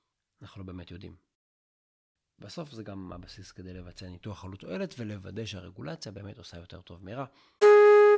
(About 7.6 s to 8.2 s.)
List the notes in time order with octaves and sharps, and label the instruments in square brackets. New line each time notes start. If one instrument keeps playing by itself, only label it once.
[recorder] G#4